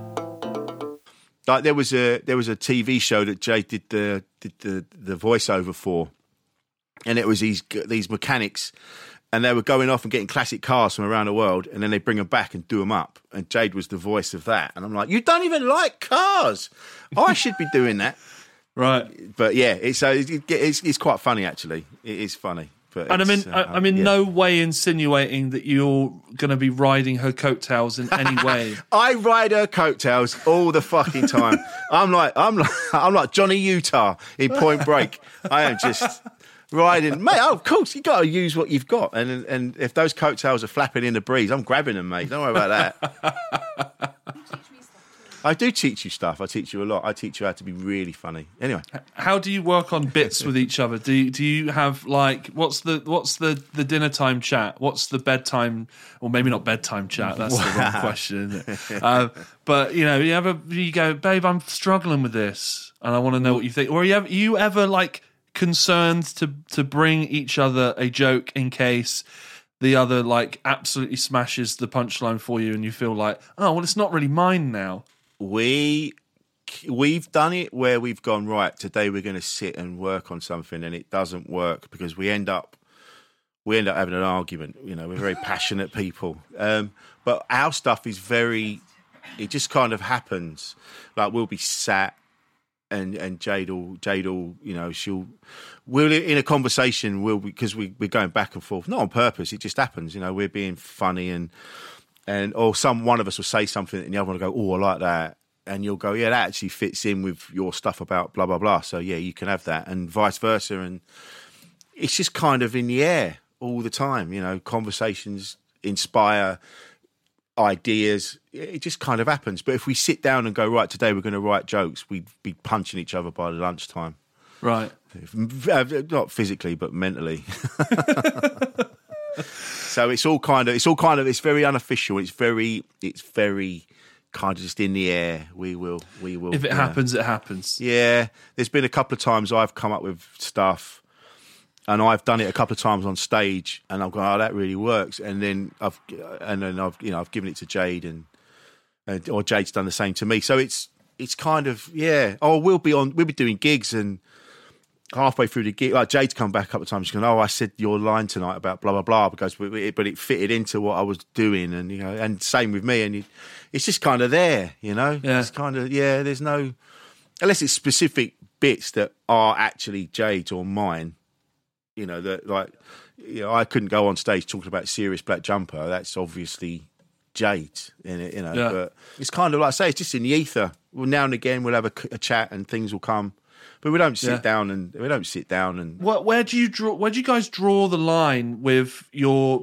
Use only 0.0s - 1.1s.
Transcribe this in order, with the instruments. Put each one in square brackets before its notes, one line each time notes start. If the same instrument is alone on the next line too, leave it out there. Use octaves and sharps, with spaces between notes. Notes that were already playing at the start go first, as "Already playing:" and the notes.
Already playing: [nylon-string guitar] A2 F3 C4 E4
[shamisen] E3
[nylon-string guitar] B2 A3 C4 E4 [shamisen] F3
[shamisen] D3
E3
D3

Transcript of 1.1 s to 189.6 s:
Like there was a there was a TV show that Jayde did the did the the voiceover for, and it was these these mechanics, and they were going off and getting classic cars from around the world, and then they bring them back and do them up. And Jayde was the voice of that, and I'm like, you don't even like cars. I should be doing that. Right But yeah, it's so it's it's quite funny actually. It is funny. But and I'm in. uh, I'm in yeah. no way insinuating that you're going to be riding her coattails in any way. I ride her coattails all the fucking time. I'm like I'm like I'm like Johnny Utah in Point Break. I am just riding, mate. Oh, of course you got to use what you've got, and and if those coattails are flapping in the breeze, I'm grabbing them, mate. Don't worry about that. Teach me stuff. I do teach you stuff. I teach you a lot. I teach you how to be really funny. Anyway, How do you work on bits with each other? Do you, do you have like what's the what's the the dinner time chat? What's the bedtime or maybe not bedtime chat? That's the wrong question. Uh, but you know, you ever you go, babe, I'm struggling with this, and I want to know what you think. Or you ever you ever like concerned to to bring each other a joke in case the other like absolutely smashes the punchline for you, and you feel like, oh well, it's not really mine now. We we've done it where we've gone right today. We're going to sit and work on something, and it doesn't work because we end up we end up having an argument. You know, we're very passionate people, um, but our stuff is very. It just kind of happens. Like we'll be sat, and and Jayde will Jayde will you know she'll we'll in a conversation we'll because we we're going back and forth not on purpose. It just happens. You know, we're being funny and and or some one of us will say something and the other one will go, "Oh, I like that," and you'll go, "Yeah, that actually fits in with your stuff about blah blah blah." So yeah, you can have that, and vice versa, and it's just kind of in the air all the time. You know, conversations inspire ideas. It just kind of happens. But if we sit down and go, right, today we're going to write jokes, we'd be punching each other by lunchtime. Right. Uh, Not physically, but mentally. so it's all kind of, it's all kind of, it's very unofficial. It's very, it's very kind of just in the air. We will, we will. If it happens, it happens. Yeah, there's been a couple of times I've come up with stuff, and I've done it a couple of times on stage, and I've gone, "Oh, that really works," and then I've, and then I've, you know, I've given it to Jayde, and, and or Jayde's done the same to me. So it's, it's kind of, yeah. Oh, we'll be on, we'll be doing gigs, and halfway through the gig, like Jayde's come back a couple of times, she's going, "Oh, I said your line tonight about blah blah blah," because but it, but it fitted into what I was doing, and you know, and same with me, and it's just kind of there, you know. Yeah. It's kind of yeah. There's no unless it's specific bits that are actually Jayde's or mine. You know that like you know I couldn't go on stage talking about serious black jumper. That's obviously Jayde in it, you know. Yeah. But it's kind of like I say, it's just in the ether. Well, now and again we'll have a chat and things will come, but we don't sit Yeah. down and we don't sit down and Where, where do you draw? Where do you guys draw the line with your?